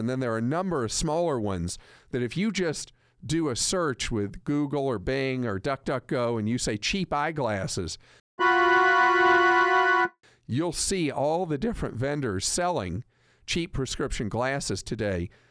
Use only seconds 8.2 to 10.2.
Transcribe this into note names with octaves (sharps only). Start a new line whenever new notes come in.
F4 F#4 B5 F#6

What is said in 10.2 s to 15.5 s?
you'll see all the different vendors selling cheap prescription glasses today.